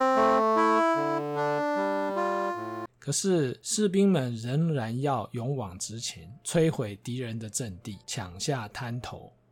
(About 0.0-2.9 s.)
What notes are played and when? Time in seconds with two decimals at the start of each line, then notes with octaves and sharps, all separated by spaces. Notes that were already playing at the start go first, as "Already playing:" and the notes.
Already playing: C4
0.16 A3
0.56 E4
0.96 D3
1.36 D4
1.76 G3
2.16 F4
2.55 A2